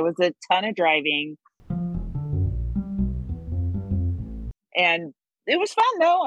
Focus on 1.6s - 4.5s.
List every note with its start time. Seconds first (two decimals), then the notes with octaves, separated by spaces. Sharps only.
1.70 F3
1.94 E1
2.15 D3
2.33 F#2
2.44 A#1
2.75 G3
2.98 B1
3.29 E2
3.52 F2
3.74 G2
3.91 F2
4.18 A1